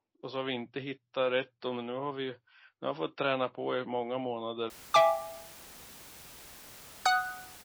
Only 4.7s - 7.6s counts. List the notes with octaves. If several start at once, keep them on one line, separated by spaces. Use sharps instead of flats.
E5 G5 G#5 D6
F#5 D#6 F#6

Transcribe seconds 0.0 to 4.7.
och så har vi inte hittat rätt. Och men nu har vi ju, nu har han fått träna på i många månader